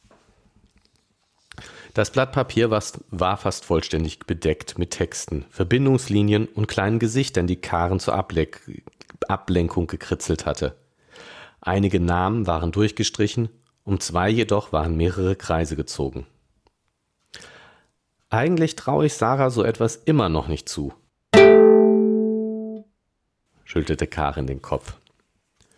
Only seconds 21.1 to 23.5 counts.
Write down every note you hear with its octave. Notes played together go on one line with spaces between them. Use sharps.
A3 G4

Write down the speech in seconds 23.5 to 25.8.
schüttelte Karin den Kopf.